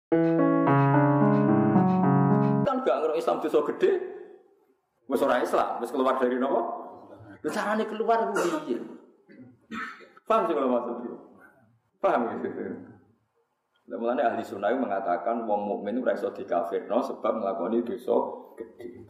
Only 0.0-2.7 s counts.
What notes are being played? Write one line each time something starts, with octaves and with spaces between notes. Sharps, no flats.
E3
C#4
C#3
D4
G#3
A2
F#3
C#3
G#3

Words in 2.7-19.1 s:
kan gak ngerti Islam dosa gede. Wes ora Islam, wis keluar dari nopo? Lu carane keluar ku piye? Paham sih kalau maksudnya? Paham gitu. Nah, mulanya ahli sunnah mengatakan wong mukmin itu raiso no sebab melakukan dosa gede.